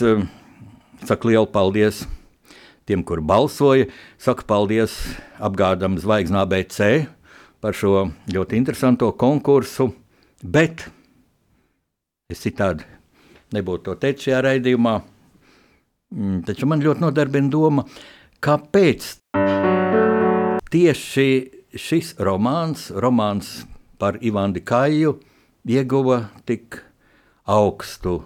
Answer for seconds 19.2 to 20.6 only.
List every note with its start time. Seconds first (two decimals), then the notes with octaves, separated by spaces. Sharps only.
19.34 G2
19.63 F#3
19.92 A3
20.21 F#3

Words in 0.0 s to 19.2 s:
uh, saku lielu paldies tiem, kur balsoja. Saku paldies apgādam Zvaigznā BC par šo ļoti interesanto konkursu, bet es citādi nebūtu to teicis šajā raidījumā. Mm, taču man ļoti nodarbina doma, kāpēc